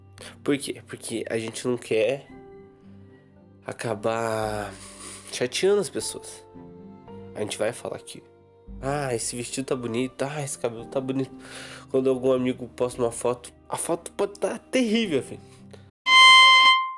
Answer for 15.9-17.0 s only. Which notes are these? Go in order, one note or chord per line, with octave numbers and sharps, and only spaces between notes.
C6